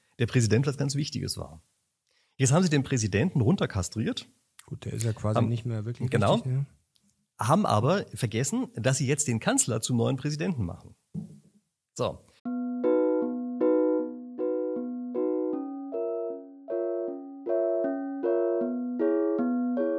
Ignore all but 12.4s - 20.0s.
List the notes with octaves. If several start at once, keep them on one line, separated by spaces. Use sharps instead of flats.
B3
D#4 F#4 B4
B3
D#4 F#4 B4
B3
D#4 F#4 B4
B3
D#4 F#4 B4
C#4
F4 A#4 C#5 E5
C#4
F4 A#4 C#5 E5
C#4
F4 A#4 C#5 E5
C#4
F4 A#4 C#5 E5
B3
E4 G#4 C#5
B3
E4 G#4 C#5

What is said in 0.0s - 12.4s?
der Präsident was ganz Wichtiges war. Jetzt haben sie den Präsidenten runterkastriert, Gut, der ist ja quasi Am- nicht mehr wirklich genau. wichtig, ne? haben aber vergessen, dass sie jetzt den Kanzler zum neuen Präsidenten machen. So.